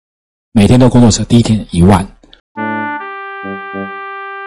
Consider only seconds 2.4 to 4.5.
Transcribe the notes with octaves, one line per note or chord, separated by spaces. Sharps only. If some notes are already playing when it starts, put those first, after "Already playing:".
A2 D4
G4
G2
G2